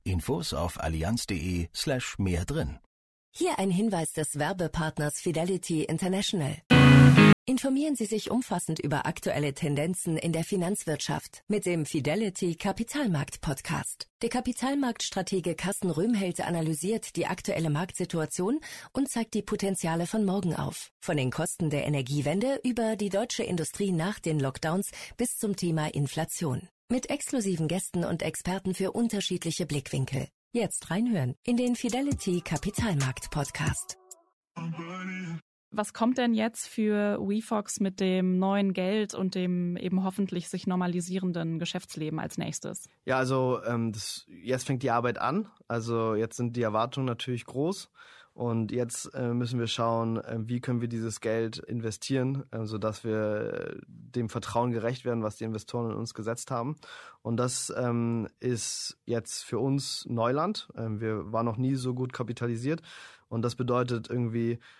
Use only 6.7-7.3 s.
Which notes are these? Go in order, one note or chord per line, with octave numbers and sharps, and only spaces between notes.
E2 C#3 B3
D#3 G#3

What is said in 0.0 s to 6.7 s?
Infos auf allianz.de slash mehr drin. Hier ein Hinweis des Werbepartners Fidelity International.